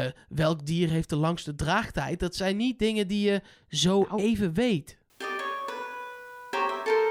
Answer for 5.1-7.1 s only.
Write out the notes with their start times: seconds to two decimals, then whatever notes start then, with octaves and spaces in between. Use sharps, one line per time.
5.20 G4 D5 D#5
5.39 C#5
5.68 B4
6.53 G4 C5 C#5 A#5
6.69 E5
6.86 A4 A#4 C5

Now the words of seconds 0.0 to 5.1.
welk dier heeft de langste draagtijd? Dat zijn niet dingen die je zo Nou. even weet.